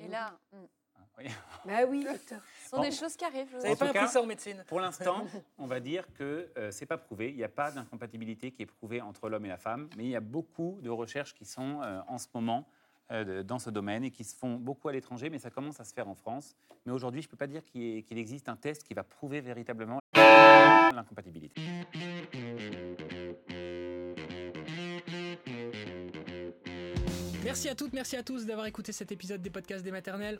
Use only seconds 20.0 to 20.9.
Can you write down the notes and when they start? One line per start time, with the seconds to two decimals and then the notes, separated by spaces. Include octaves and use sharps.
20.16 D3 E4 C#5 G5 A5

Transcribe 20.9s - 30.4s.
l'incompatibilité. Merci à toutes, merci à tous d'avoir écouté cet épisode des podcasts des maternelles.